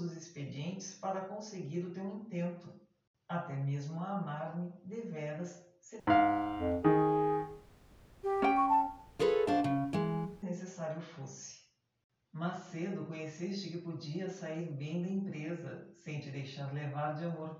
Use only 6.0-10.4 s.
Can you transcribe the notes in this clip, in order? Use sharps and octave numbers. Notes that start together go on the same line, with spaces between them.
G#2 F5
F2
D#3 G#4
G4
C#4 G5
C#6
A5
F4 G#4 A4 B4 C#5
B2 D4 C5 F5 A5
C#3
E3 G#3